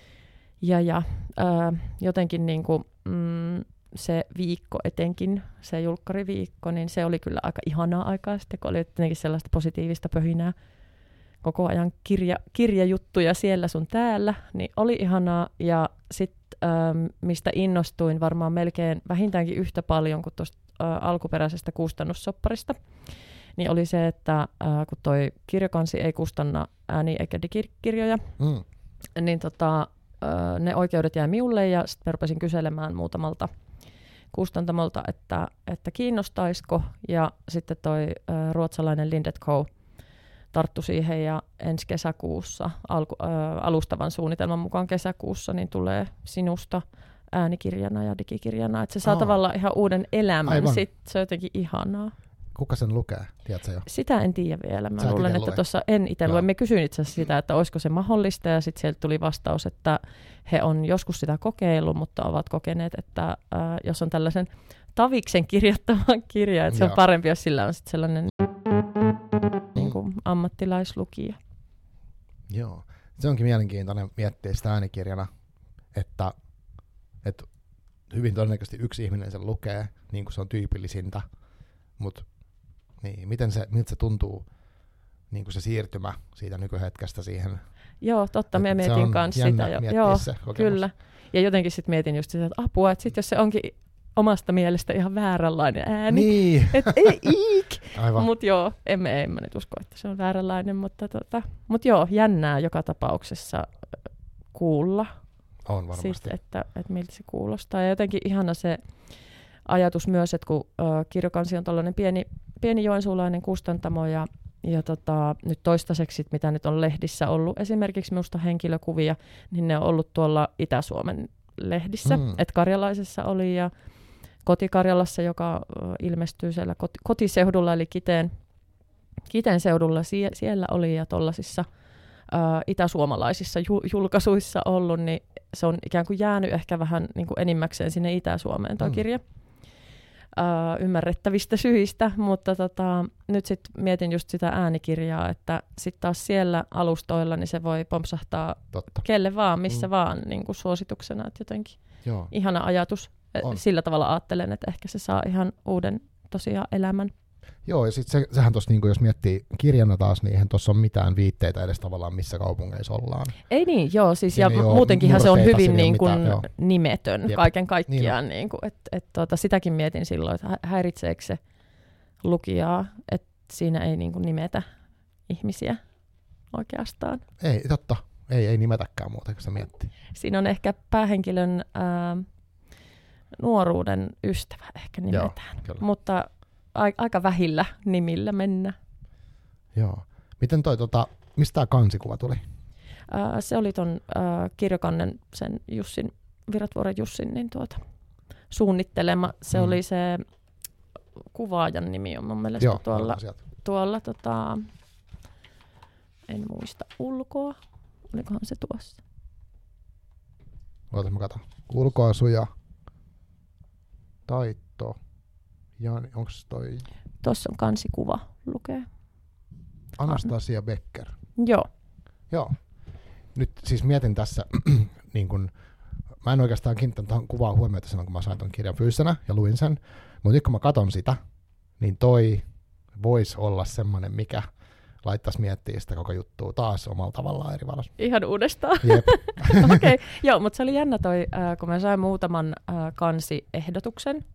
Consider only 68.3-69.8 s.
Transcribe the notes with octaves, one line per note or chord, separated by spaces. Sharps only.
G2 G3
A3
G#2 G#3
G#3
A2 A3
G#2 G#3
G#2 G#3
G3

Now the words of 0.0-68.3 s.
Ja, ja ää, jotenkin niin kuin, mm, se viikko etenkin, se julkkariviikko, niin se oli kyllä aika ihanaa aikaa sitten, kun oli jotenkin sellaista positiivista pöhinää koko ajan kirja, kirjajuttuja siellä sun täällä, niin oli ihanaa. Ja sitten mistä innostuin varmaan melkein vähintäänkin yhtä paljon kuin tuosta alkuperäisestä kustannussopparista, niin oli se, että äh, kun toi kirjakansi ei kustanna ääni- eikä digikirjoja, mm. niin tota, ne oikeudet jäi minulle ja sitten rupesin kyselemään muutamalta kustantamolta, että, että kiinnostaisiko. Ja sitten toi ruotsalainen Lindet Co. tarttu siihen ja ensi kesäkuussa, alku, alustavan suunnitelman mukaan kesäkuussa, niin tulee sinusta äänikirjana ja digikirjana. Että se saa oh. tavallaan ihan uuden elämän. Sitten se on jotenkin ihanaa. Kuka sen lukee, tiedätkö jo? Sitä en tiedä vielä. Mä Sä luulen, että tuossa en itse lue. Me kysyin itse asiassa sitä, että olisiko se mahdollista, ja sitten sieltä tuli vastaus, että he on joskus sitä kokeillut, mutta ovat kokeneet, että äh, jos on tällaisen taviksen kirjoittavan kirja, että se on parempi, jos sillä on sitten sellainen mm.